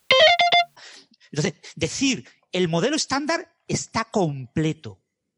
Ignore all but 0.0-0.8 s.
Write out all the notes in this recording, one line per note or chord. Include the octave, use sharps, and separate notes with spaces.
C5
D#5
F5
F5
F5